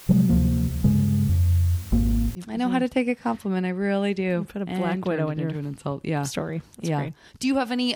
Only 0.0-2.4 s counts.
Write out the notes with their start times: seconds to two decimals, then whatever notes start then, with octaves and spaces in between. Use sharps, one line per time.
0.09 C3 F3 F#3 G#3
0.29 D2 C3 F3 A#3
0.84 G2 C#3 G#3
1.29 F2
1.92 G#1 A#3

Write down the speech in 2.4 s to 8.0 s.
You, I know how to take a compliment. I really do. put a black widow in your into an insult. Yeah, story. That's yeah. great. Do you have any?